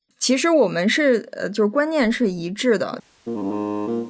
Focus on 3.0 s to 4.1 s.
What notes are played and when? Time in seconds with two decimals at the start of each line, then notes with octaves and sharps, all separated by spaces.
3.26 A#2
3.35 G#2
3.42 G2
3.51 G#2
3.87 A#2